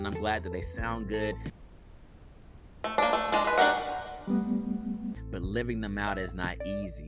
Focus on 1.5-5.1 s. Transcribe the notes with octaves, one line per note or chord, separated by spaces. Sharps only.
A3
A#3 D4
A3
G#3 D4
G#3 B4
D4 F#4 G4 A#4 F#5
G3 A3 B3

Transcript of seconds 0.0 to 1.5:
And I'm glad that they sound good,